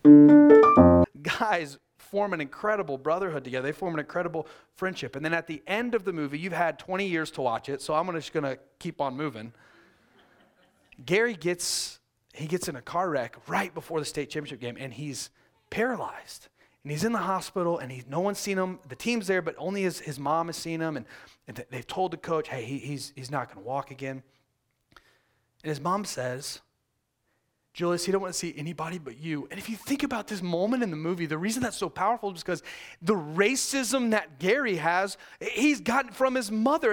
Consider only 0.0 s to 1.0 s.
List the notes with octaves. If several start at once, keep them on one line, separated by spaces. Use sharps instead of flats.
D3
D4
A4
D6
F2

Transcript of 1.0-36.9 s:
guys form an incredible brotherhood together. They form an incredible friendship. And then at the end of the movie, you've had 20 years to watch it, so I'm just going to keep on moving. Gary gets he gets in a car wreck right before the state championship game and he's paralyzed. And he's in the hospital and he, no one's seen him. The team's there, but only his, his mom has seen him. And, and they've told the coach, hey, he, he's, he's not going to walk again. And his mom says, Julius, he don't want to see anybody but you. And if you think about this moment in the movie, the reason that's so powerful is because the racism that Gary has, he's gotten from his mother.